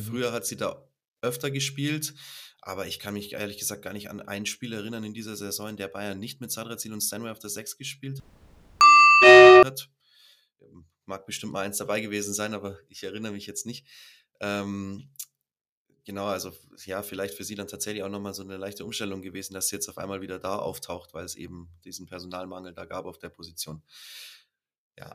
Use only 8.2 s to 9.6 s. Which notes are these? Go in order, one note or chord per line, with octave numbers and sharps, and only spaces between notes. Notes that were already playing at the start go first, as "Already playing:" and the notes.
D6
F#4 D#5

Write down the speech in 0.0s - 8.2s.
mhm. früher hat sie da öfter gespielt, aber ich kann mich ehrlich gesagt gar nicht an ein Spiel erinnern in dieser Saison, in der Bayern nicht mit Sadrazil und Stanway auf der 6 gespielt